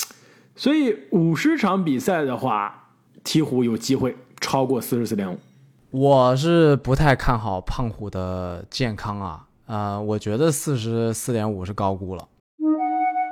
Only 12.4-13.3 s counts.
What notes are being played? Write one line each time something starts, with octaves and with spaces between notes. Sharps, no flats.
D#4
F#5
F#5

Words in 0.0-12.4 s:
所以五十场比赛的话，鹈鹕有机会超过四十四点五。我是不太看好胖虎的健康啊，呃，我觉得四十四点五是高估了。